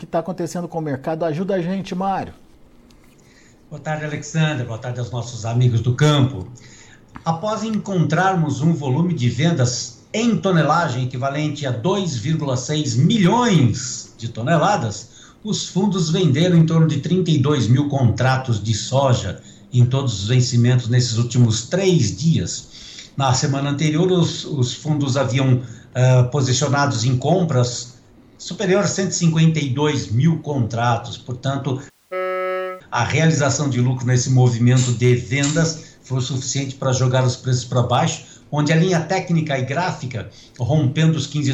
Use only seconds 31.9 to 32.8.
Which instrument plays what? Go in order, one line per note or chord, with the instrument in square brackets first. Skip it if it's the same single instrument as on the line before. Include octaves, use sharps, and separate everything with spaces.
[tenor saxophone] F#3